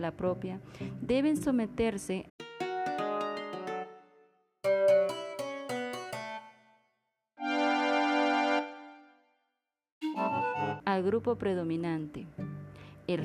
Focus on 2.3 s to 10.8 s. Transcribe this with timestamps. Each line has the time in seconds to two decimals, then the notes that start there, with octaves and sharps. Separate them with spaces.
2.40 A#4
2.60 F#4
2.86 D4
2.98 G#3
3.21 A#5
3.37 C6
3.53 F#3
3.67 A4
4.64 G3
4.88 F#3
5.09 E4
5.39 C#4
5.69 B3
5.93 F#4
6.13 A3
7.39 B3 D4 F5 G5
10.02 D#4
10.15 G3 A3 C4 A5
10.29 G2 B2 C#4
10.41 B4
10.55 G#2 D3 F#5